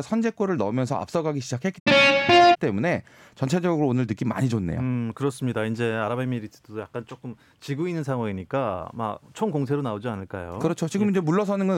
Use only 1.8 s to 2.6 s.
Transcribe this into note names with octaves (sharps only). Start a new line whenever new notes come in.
D4
C#4
F4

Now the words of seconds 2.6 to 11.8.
때문에 전체적으로 오늘 느낌 많이 좋네요. 음, 그렇습니다. 이제 아랍에미리트도 약간 조금 지고 있는 상황이니까 아마 총 공세로 나오지 않을까요? 그렇죠. 지금 이제 물러서는 건